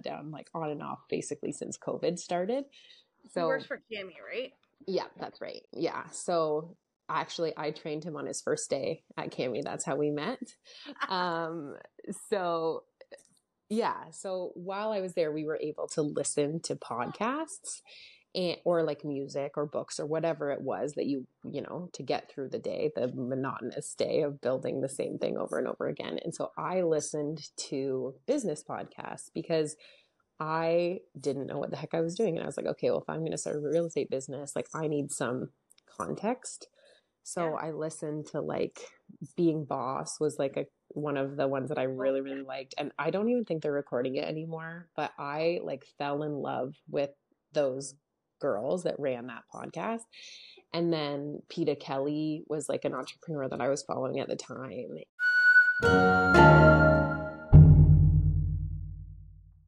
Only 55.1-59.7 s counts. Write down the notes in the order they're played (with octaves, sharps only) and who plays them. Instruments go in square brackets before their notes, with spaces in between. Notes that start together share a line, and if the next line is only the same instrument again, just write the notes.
[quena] F#6
[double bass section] F#2 [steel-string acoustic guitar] A#4 F#5 [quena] F6
[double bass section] D#2 [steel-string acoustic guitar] G#3 C#4 D#4 [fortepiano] F4 A5
[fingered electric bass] G1 F2 D3 D#3